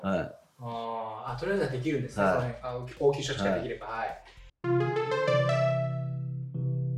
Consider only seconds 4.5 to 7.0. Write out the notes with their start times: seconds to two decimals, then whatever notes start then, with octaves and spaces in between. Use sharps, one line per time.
4.64 C3 E3 F4
4.80 G#4
4.86 D3
4.96 A4
5.07 D3 C5
5.28 C3 E3 D5
5.49 E5
6.55 C3 E3